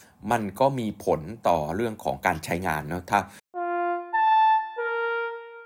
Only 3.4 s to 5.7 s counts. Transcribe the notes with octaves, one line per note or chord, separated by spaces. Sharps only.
F4
A5
A#4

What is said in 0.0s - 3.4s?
มันก็มีผลต่อเรื่องของการใช้งานนะถ้า